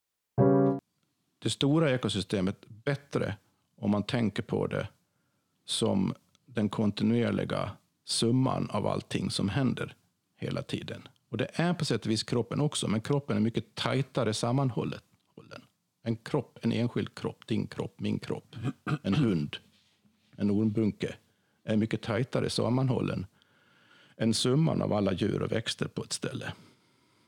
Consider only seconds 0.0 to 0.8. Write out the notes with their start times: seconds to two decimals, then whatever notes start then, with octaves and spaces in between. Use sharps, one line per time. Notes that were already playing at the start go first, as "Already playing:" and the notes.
0.38 C#3 G3 C#4 G4 B4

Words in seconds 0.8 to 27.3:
det stora ekosystemet bättre om man tänker på det som den kontinuerliga summan av allting som händer hela tiden. Och det är på sätt och vis kroppen också, men kroppen är mycket tajtare sammanhållen. En kropp, en enskild kropp, din kropp, min kropp, en hund, en ormbunke, är mycket tajtare sammanhållen än summan av alla djur och växter på ett ställe.